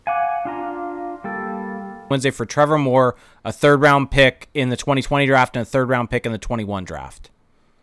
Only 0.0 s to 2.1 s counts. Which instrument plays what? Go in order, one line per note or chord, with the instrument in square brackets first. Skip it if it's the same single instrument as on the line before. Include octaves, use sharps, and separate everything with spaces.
[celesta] F5 D6 [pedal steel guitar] F#5 G#5
[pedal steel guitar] D4 F4 A#5
G3 A#3 A4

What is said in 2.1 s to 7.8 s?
Wednesday for Trevor Moore, a third round pick in the 2020 draft and a third round pick in the 21 draft.